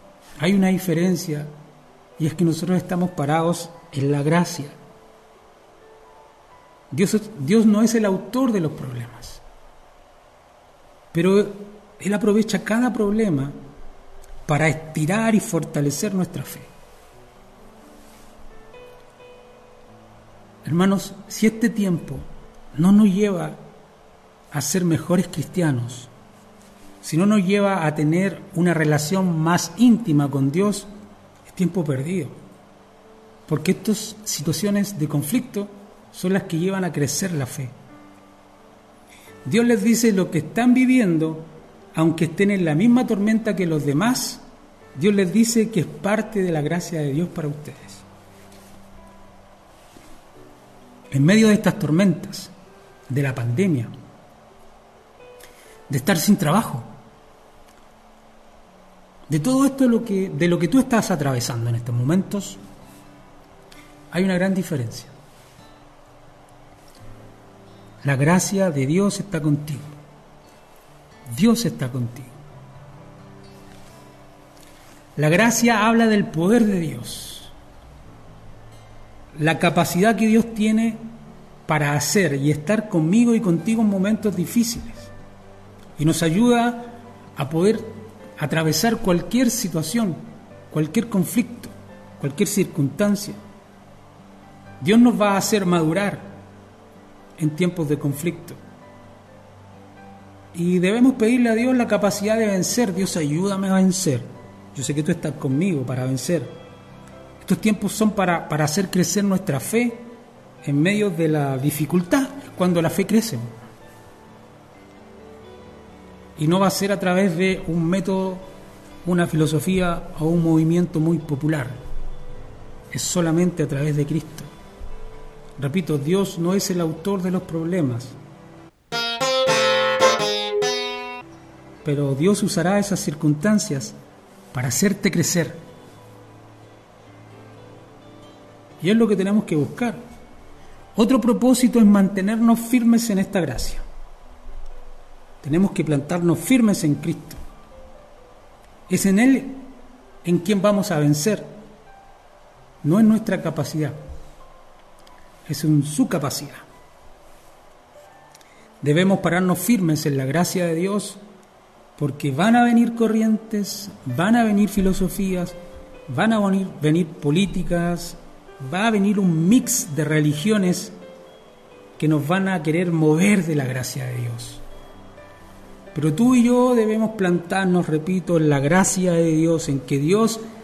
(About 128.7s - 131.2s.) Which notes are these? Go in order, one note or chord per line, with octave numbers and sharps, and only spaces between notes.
A#3
C4
C3 A3 C4
A#2 A3 C5
G#3
B3